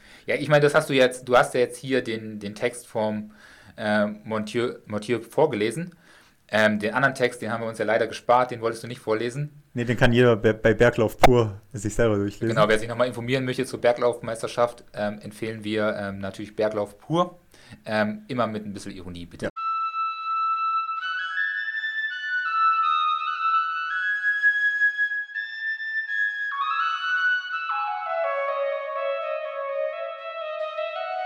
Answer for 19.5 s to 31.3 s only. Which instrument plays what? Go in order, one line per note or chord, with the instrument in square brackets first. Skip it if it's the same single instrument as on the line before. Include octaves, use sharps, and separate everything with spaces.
[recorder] E6
E6
F#6
G#6
A6
A6
A6
F#6
E6
D#6
E6
F#6
E6
F#6
G#6
A6
G#6
C#6
D#6
E6
F#6
F#6
E6
G#5
F#5
E5
C#5
D#5
C#5
E5
D#5
C#5
D#5
E5
E5
D#5
D#5
E5
F#5